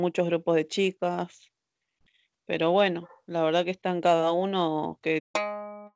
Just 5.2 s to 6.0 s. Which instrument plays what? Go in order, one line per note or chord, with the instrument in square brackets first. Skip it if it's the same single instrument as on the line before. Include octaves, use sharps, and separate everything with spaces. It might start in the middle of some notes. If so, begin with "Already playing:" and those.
[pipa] G#3